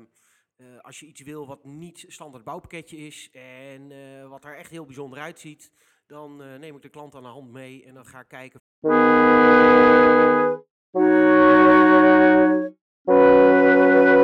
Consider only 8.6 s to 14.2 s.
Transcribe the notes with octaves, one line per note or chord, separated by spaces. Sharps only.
D#3 B3 G#4 B4
F#3 D#4 F#4 C#5
F#3 C#4 B4